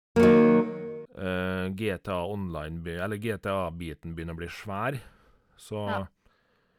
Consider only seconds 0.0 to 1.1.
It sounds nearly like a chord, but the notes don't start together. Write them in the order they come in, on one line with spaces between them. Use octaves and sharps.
A#3 F#3 D#3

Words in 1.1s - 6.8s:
Uh, GTA Online, eller GTA-biten begynner å bli svær, så Ja.